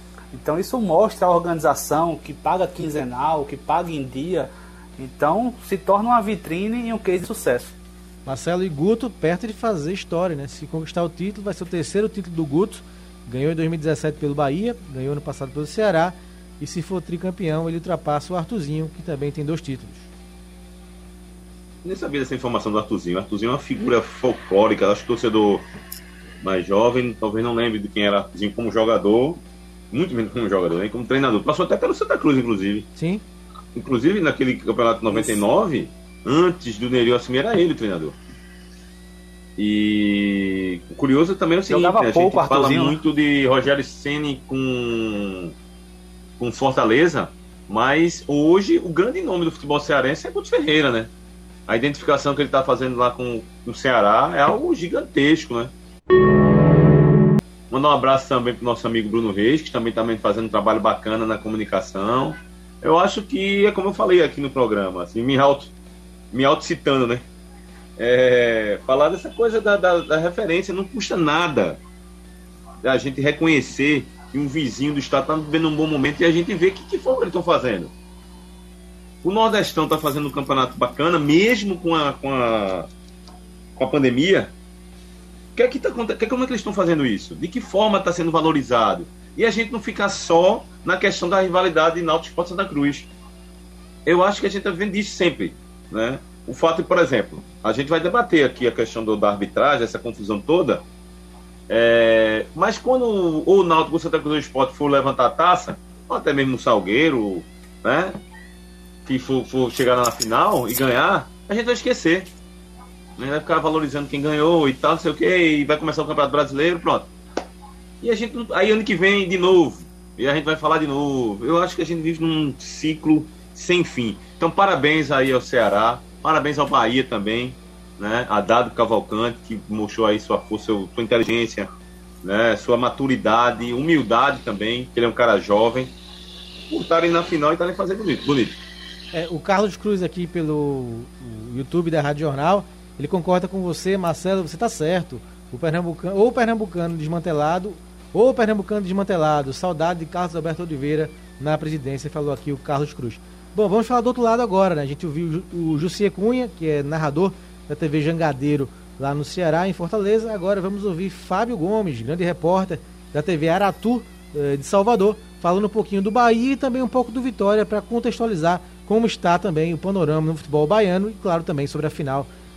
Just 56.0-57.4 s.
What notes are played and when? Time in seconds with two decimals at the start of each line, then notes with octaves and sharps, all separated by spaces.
56.10 B1 E2 D3 E3 G#3 F#4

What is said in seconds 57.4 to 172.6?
Mandar um abraço também para o nosso amigo Bruno Reis, que também está fazendo um trabalho bacana na comunicação. Eu acho que é como eu falei aqui no programa, assim, me auto, me auto citando, né? É, falar dessa coisa da, da, da, referência não custa nada a gente reconhecer que um vizinho do estado está vivendo um bom momento e a gente vê que, que forma eles estão fazendo. O Nordestão está fazendo um campeonato bacana, mesmo com a, com a, com a pandemia que é que tá, que, como é que eles estão fazendo isso? De que forma está sendo valorizado? E a gente não ficar só na questão da rivalidade de Náutico Esporte Santa Cruz. Eu acho que a gente está vendo isso sempre, né? O fato, por exemplo, a gente vai debater aqui a questão do, da arbitragem, essa confusão toda, é, mas quando o Náutico ou Santa Cruz do Esporte for levantar a taça, ou até mesmo o Salgueiro, né? Que for, for chegar na final e ganhar, a gente vai esquecer né? Vai ficar valorizando quem ganhou e tal, não sei o que, e vai começar o Campeonato Brasileiro, pronto. E a gente. Aí ano que vem de novo. E a gente vai falar de novo. Eu acho que a gente vive num ciclo sem fim. Então, parabéns aí ao Ceará, parabéns ao Bahia também, né? A Dado Cavalcante, que mostrou aí sua força, sua inteligência, né? Sua maturidade, humildade também, que ele é um cara jovem, por estarem na final e estarem fazendo bonito. bonito. É, o Carlos Cruz aqui pelo YouTube da Rádio Jornal ele concorda com você, Marcelo, você está certo. O Pernambucano, ou o Pernambucano desmantelado, ou o Pernambucano desmantelado. Saudade de Carlos Alberto Oliveira na presidência, falou aqui o Carlos Cruz. Bom, vamos falar do outro lado agora, né? A gente ouviu o Jussier Cunha, que é narrador da TV Jangadeiro lá no Ceará, em Fortaleza. Agora vamos ouvir Fábio Gomes, grande repórter da TV Aratu eh, de Salvador, falando um pouquinho do Bahia e também um pouco do Vitória para contextualizar como está também o panorama no futebol baiano e, claro, também sobre a final